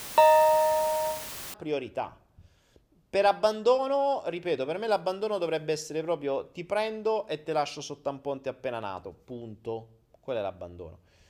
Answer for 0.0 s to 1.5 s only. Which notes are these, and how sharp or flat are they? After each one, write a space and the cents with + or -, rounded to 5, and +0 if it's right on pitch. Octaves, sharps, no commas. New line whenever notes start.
D#5 +0 A#5 -5